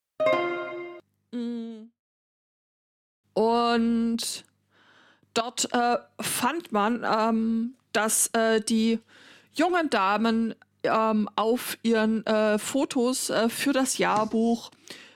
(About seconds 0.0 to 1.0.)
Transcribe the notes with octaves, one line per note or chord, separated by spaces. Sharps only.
D#5
C5
F4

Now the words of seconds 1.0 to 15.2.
Mm. Und dort äh, fand man, ähm, dass äh, die jungen Damen ähm, auf ihren äh, Fotos äh, für das Jahrbuch